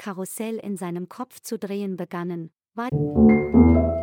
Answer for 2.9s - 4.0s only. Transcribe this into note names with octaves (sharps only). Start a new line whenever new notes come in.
D3
D2
C7
E2
E5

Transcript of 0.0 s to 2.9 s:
Karussell in seinem Kopf zu drehen begannen, war